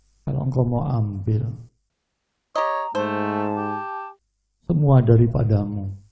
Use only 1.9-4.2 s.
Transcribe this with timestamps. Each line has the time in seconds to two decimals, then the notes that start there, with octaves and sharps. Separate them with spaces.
2.55 G4 C#5 D#5 A#5
2.95 G#2 A3 C5 A5
3.56 G4